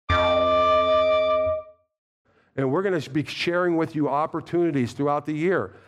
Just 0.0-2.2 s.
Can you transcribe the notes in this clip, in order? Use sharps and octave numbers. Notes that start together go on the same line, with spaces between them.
F2 D#5 D6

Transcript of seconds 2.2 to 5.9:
And we're going to be sharing with you opportunities throughout the year.